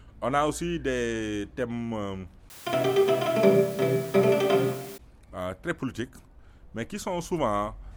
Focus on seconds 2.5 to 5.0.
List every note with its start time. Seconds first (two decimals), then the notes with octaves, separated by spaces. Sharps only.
2.67 F4
2.73 B2 E4
2.84 G4
2.96 G4
3.08 B2 E4
3.22 F4
3.26 E4
3.36 A3
3.43 C3 E3 G3
3.79 C3 E3
4.14 C3 F3 G3
4.23 A3
4.32 D4
4.40 G4
4.50 C3 F3 F4